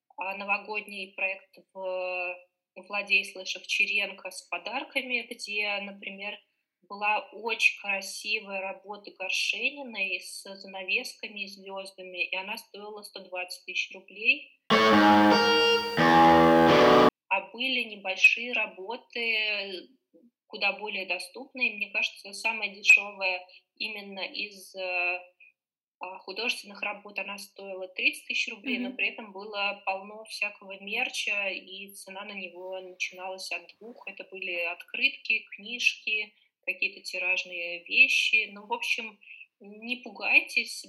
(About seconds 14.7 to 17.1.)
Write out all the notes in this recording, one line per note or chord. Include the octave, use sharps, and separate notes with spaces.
A3 C#5
G#2
A#4
E2
B2 D3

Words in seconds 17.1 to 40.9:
а были небольшие работы, куда более доступные. Мне кажется, самая дешевая именно из э, художественных работ она стоила 30 тысяч рублей, mm-hmm. но при этом было полно всякого мерча, и цена на него начиналась от двух. Это были открытки, книжки, какие-то тиражные вещи. Ну, в общем, не пугайтесь,